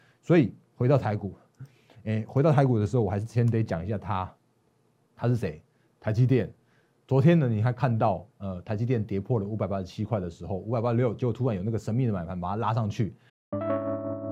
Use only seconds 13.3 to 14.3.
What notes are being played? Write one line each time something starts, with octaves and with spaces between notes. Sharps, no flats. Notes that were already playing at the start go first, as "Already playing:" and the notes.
G#2 G#3 D4 D5
E4 E5
C#4 C#5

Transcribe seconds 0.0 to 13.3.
所以回到台股。诶，回到台股的时候，我还是先得讲一下它，它是谁？台积电。昨天呢，你还看到，呃，台积电跌破了五百八十七块的时候，五百八十六，结果突然有那个神秘的买盘把它拉上去，